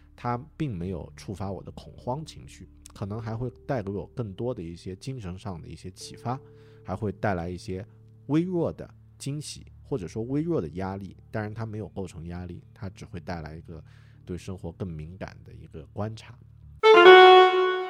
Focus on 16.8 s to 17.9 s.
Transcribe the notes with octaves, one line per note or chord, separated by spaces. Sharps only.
A4
F4
F#4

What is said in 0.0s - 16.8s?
它并没有触发我的恐慌情绪，可能还会带给我更多的一些精神上的一些启发，还会带来一些微弱的惊喜，或者说微弱的压力。当然，它没有构成压力，它只会带来一个对生活更敏感的一个观察。